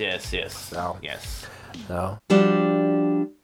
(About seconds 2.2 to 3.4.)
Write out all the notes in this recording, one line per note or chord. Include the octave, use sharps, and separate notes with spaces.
F3 G3 D4 F#4 G4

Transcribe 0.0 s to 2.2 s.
yes, yes, So- yes. So